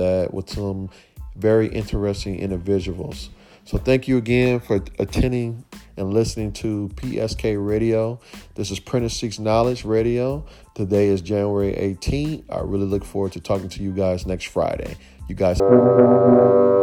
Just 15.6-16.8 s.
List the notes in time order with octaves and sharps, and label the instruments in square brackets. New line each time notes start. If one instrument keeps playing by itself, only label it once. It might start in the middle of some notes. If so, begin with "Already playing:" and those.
Already playing: [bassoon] G2
[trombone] B2
B2
B2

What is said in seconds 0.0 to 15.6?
that with some very interesting individuals. So thank you again for attending and listening to PSK Radio. This is Prentice Seeks Knowledge Radio. Today is January 18th. I really look forward to talking to you guys next Friday. You guys